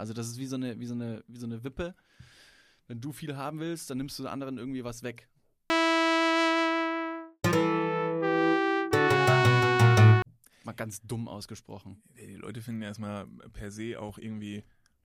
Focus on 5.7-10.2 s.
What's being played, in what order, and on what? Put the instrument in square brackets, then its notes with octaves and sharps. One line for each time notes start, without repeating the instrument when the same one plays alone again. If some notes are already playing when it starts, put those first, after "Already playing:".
Already playing: [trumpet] E4
[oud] F3
[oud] E3 [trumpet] A4
[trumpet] G4
[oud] D3 [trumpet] F#4
[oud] C#3
C3
B2
B2
A#2
A2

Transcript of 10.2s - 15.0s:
Mal ganz dumm ausgesprochen. Die Leute finden erstmal per se auch irgendwie,